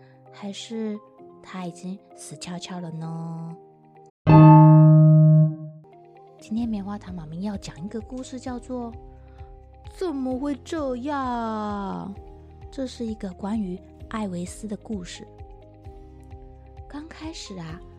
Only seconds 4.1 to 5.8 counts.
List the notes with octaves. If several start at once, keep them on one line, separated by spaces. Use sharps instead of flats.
D#3 A5